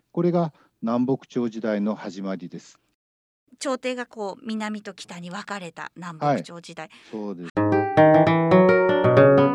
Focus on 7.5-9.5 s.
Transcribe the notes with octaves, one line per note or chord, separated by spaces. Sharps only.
G#2
G4
D#3
E3
E3
F#3
A#4
D4
B2
C#3
B3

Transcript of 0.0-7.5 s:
これが南北朝時代の始まりです。朝廷がこう南と北に分かれた南北朝時代、はい、そうです。